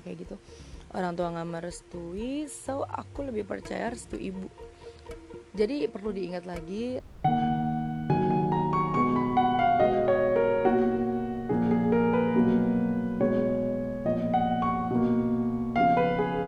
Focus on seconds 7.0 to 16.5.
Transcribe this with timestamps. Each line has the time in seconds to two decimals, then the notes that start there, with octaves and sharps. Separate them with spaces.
7.24 D#3 A#3 F#5
8.10 D#3 F#3 A#3 G#5
8.30 G#5
8.52 A#5
8.73 C#6
8.94 B2 G#3 B3 C#6
9.16 B5
9.37 F#5
9.59 F5
9.80 B2 G#3 B3 D#5
10.08 C#5
10.36 A#4
10.65 B2 A#3 F#4
11.49 A#2 F3 A#3 G#4
11.71 G#4
11.92 A#4
12.13 B4
12.34 B2 F#3 A#3
13.20 B2 G#3 B3 C#5
14.05 A#2 F3 B3 D#5
14.34 F#5
14.62 C#6
14.91 B2 A#3
15.75 C#3 F3 B3 F5
15.97 B4
16.19 G#4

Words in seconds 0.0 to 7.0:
kayak gitu. Orang tua nggak merestui so aku lebih percaya restu ibu jadi perlu diingat lagi